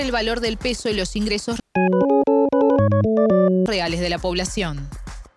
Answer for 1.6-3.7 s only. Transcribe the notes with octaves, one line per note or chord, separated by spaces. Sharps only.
F#3 G#5
B4
C#4
G#4
C#4 A4
C#4 B4
A4
B4
G#2 C#5
C#5
A3
D5
F#3 D5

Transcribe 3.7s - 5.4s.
reales de la población.